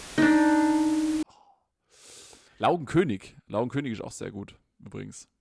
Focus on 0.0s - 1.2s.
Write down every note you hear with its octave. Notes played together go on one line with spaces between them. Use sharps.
D4 D#4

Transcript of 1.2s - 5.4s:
Oh. Laugenkönig. Laugenkönig ist auch sehr gut, übrigens.